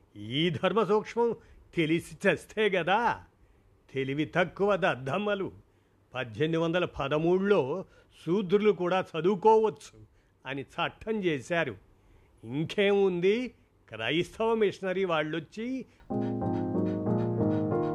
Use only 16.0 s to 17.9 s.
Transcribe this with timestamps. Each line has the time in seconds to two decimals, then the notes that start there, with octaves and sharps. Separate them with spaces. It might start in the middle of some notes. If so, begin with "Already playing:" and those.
16.10 A#2 G#3 C4
16.41 G#2 F3 C4
16.74 G#2 F#3 A#3 D#4
17.06 A#2 F3 G#3
17.38 G#2 D#3 A#3
17.71 D#3 A#3 F4